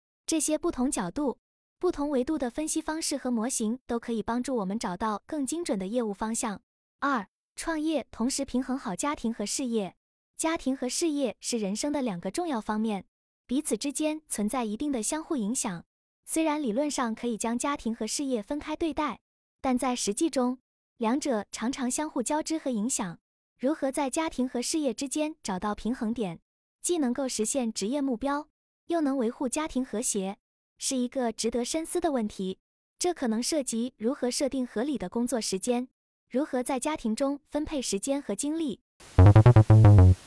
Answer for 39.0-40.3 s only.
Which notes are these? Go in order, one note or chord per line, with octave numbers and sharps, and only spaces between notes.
F#2
G#2
A2
B2
A2
A2
G#2
F#2